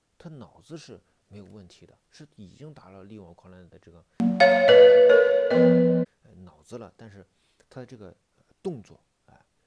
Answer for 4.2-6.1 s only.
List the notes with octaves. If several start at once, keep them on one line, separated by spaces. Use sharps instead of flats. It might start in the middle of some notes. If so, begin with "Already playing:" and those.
Already playing: F#3 A#3
C#5 F5
B4 D#5
A#4 C#5
F3 B3 B4 D#5